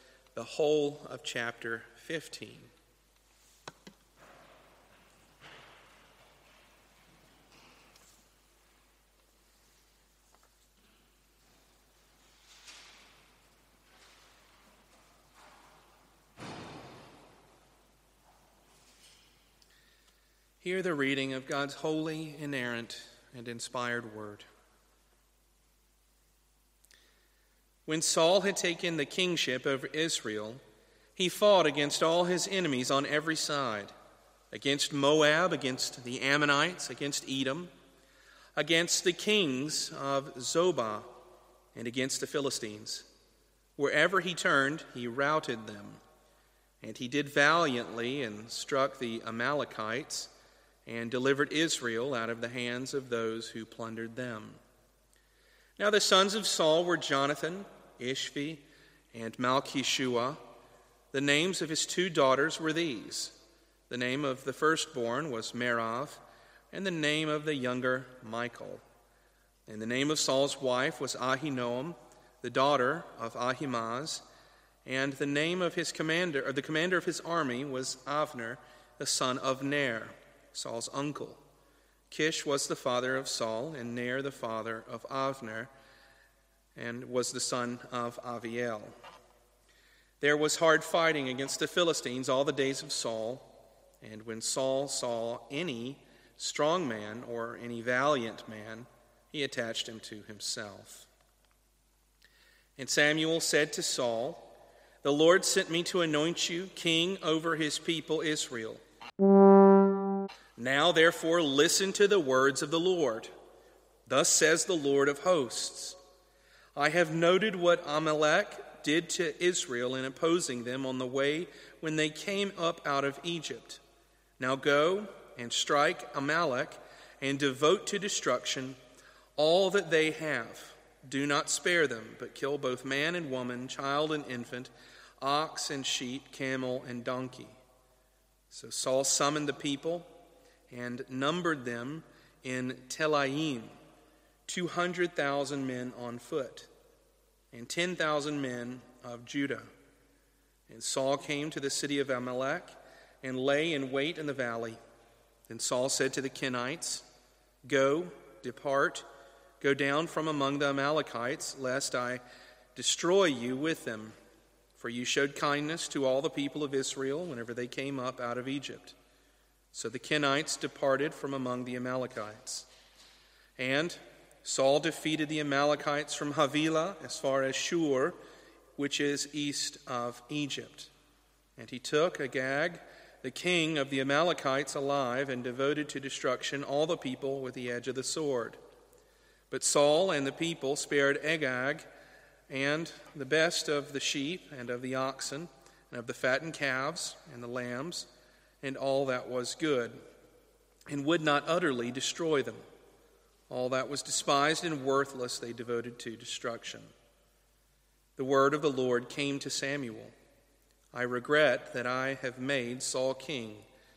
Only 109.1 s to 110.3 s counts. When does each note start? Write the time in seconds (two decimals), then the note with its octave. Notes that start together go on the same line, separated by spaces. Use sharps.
109.20 G3